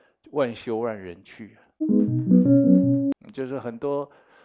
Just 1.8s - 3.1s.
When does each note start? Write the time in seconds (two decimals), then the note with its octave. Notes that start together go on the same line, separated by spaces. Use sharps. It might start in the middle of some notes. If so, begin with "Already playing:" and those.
Already playing: D#4
1.89 G#3 B3
2.08 B2
2.27 F#3 B3
2.45 B2 C#4
2.64 F#3 B3
2.83 B2